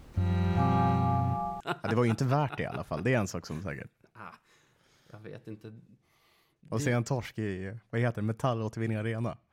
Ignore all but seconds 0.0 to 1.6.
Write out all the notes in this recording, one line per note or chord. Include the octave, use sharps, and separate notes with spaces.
F#2 F3 G3
F#2 B2 C4 F5 G#5 D6